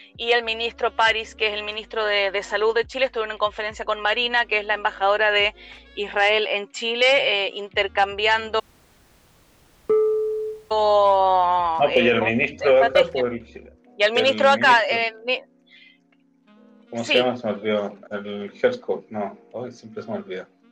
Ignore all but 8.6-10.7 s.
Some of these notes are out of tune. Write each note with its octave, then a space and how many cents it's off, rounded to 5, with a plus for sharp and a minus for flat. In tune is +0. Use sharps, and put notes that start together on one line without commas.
A4 -30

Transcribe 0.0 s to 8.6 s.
y el ministro París, que es el ministro de, Salud de Chile, estuvieron en conferencia con Marina, que es la embajadora de Israel en Chile, eh, intercambiando.